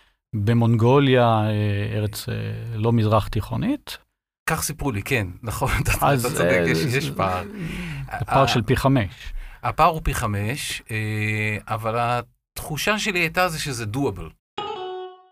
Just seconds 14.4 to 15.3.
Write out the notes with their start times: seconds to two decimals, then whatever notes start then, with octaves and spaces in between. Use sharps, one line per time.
14.58 G#4
14.67 A4
14.76 F#4